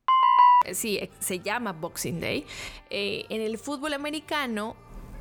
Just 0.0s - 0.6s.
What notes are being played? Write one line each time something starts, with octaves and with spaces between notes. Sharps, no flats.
C6
B5
B5